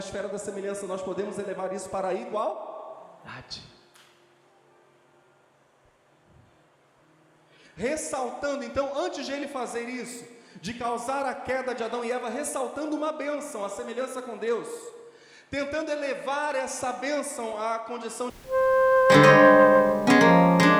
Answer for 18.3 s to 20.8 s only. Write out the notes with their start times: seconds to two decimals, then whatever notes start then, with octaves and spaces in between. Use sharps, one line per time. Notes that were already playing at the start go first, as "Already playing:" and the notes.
18.47 C5
19.10 D3 G3 G#3
19.23 C#5 D#5
20.07 G#3 B3 C#4
20.21 F3 A#3
20.60 G#3 D4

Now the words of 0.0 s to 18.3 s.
esfera da semelhança, nós podemos elevar isso para a igualdade. Ressaltando, então, antes de ele fazer isso, de causar a queda de Adão e Eva, ressaltando uma bênção, a semelhança com Deus, tentando elevar essa bênção à condição